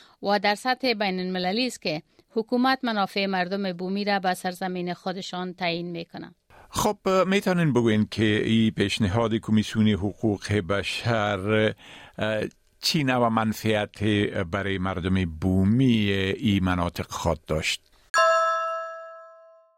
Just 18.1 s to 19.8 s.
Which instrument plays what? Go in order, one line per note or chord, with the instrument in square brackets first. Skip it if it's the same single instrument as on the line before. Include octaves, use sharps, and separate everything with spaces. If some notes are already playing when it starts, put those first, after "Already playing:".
[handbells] E5 C6 E6 G#6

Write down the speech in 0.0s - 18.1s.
و در سطح بین المللی است که حکومت منافع مردم بومی را به سرزمین خودشان تعیین می‌کنه خب می‌تونین بگوین که این پیشنهاد کمیسیون حقوق بشر چی نوع منفعت برای مردم بومی این مناطق خواد داشت؟